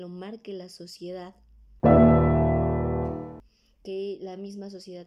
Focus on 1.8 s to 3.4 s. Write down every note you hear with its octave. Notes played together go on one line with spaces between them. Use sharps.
D#1 D#2 B4 D5 E5 E6